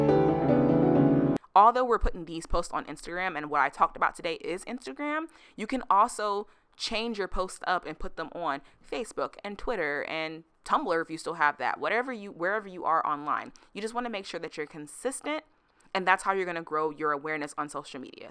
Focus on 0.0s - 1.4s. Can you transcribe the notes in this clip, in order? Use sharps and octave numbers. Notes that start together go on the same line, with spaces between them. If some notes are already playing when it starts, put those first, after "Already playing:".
Already playing: D2 A4 C#5
G4 B4
E3
E4 G4
C#3
B3 D4
E3 E4
F#4
D2 C#4 E4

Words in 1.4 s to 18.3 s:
although we're putting these posts on Instagram and what I talked about today is Instagram, you can also change your posts up and put them on Facebook and Twitter and Tumblr if you still have that. Whatever you wherever you are online. You just want to make sure that you're consistent and that's how you're going to grow your awareness on social media.